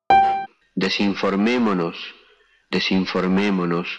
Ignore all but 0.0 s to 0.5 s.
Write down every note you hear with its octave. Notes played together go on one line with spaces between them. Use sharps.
G5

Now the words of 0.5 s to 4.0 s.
desinformémonos, desinformémonos.